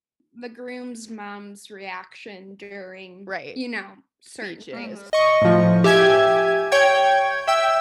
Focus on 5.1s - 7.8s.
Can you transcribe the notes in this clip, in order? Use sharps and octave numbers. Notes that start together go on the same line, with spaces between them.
D#5 C#6
A2 F3
G4 E5 G#5 G#6
C#5 G5 G#6
E5 G5 E6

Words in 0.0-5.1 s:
the groom's mom's reaction during, Right. You know, certain Speeches things.